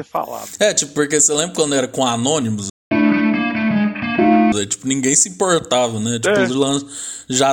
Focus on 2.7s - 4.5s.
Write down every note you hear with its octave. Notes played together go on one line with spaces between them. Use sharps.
A3 D4 E4
A3
A#3
A3
G#3
A#3
A3 D#4 F4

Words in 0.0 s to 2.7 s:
falado. É, tipo, porque você lembra quando era com Anônimos,